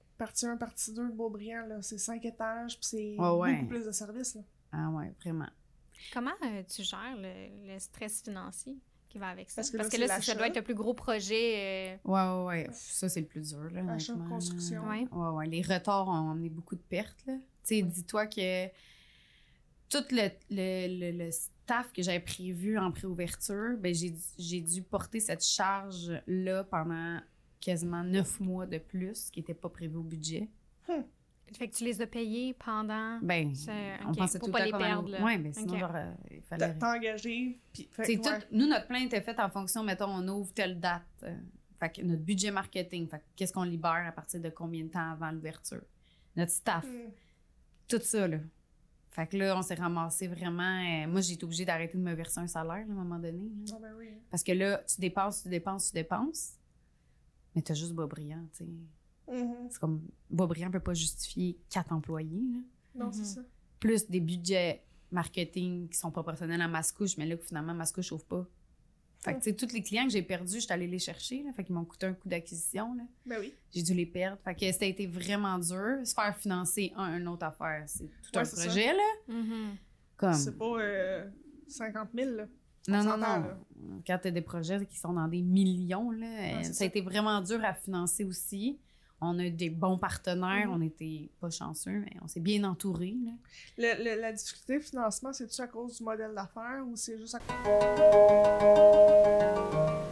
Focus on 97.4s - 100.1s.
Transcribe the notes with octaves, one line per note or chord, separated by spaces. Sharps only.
B3
G#3
B3
D#4
G#3
G#3
B3
G#3
D#4
D#4
D#4
G#3
F#3
A#3
D#3
A#3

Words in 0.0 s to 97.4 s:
partie 1, partie 2 de Beaubriand, là. C'est 5 étages, puis c'est ouais. beaucoup plus de services, là. Ah ouais, vraiment. Comment euh, tu gères le, le stress financier qui va avec ça? Parce Parce que que, là, là, c'est si ça doit être le plus gros projet. euh, Ouais, ouais, ouais. Ça, c'est le plus dur, là. Achat, honnêtement, construction. là. Ouais. Ouais, ouais. Les retards ont amené beaucoup de pertes, là. Tu sais, dis-toi que tout le, le, le, le staff que j'avais prévu en préouverture, ben j'ai, j'ai dû porter cette charge-là pendant quasiment neuf mois de plus, qui n'était pas prévu au budget. Fait que tu les as payés pendant. Ben, on pensait pour tout pas le les temps allait- perdre. Ouais, mais sinon, Ok. genre, euh, il fallait... puis... que, ouais. tout- nous, notre plan était fait en fonction, mettons, on ouvre telle date. euh, fait que notre budget marketing, fait que qu'est-ce qu'on libère à partir de combien de temps avant l'ouverture? Notre staff, Hmm. tout ça, là. Fait que là, on s'est ramassé vraiment... euh, moi, j'ai été obligée d'arrêter de me verser un salaire, là, à un moment donné. là. Ah, ben oui. Parce que là, tu dépenses, tu dépenses, tu dépenses. Mais t'as juste Boisbriand, tu sais. Mhm. C'est comme... Boisbriand peut pas justifier quatre employés, là. Non, c'est Mhm. ça. Plus des budgets marketing qui sont proportionnels à Mascouche, mais là, finalement, Mascouche ouvre pas. Fait que, tu sais, tous les clients que j'ai perdus, j'étais allée les chercher, là. Fait qu'ils m'ont coûté un coût d'acquisition, là. Ben oui. J'ai dû les perdre. Fait que ça a été vraiment dur. Se faire financer un, une autre affaire, c'est tout Ouais, un c'est projet, là. Mhm. Comme... C'est pas euh, 50 000, là. Non, non, non. Quand tu as des projets qui sont dans des millions, là, ça, ça. a été vraiment dur à financer aussi. On a eu des bons partenaires, Mhm. on était pas chanceux, mais on s'est bien le- la difficulté de financement, c'est-tu à cause du modèle d'affaires ou c'est juste à